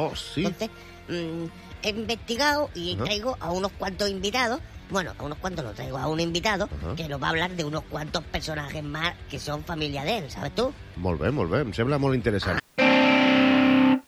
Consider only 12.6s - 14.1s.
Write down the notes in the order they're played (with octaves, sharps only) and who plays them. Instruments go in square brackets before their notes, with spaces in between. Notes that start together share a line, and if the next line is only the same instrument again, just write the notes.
[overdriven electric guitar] C4 D4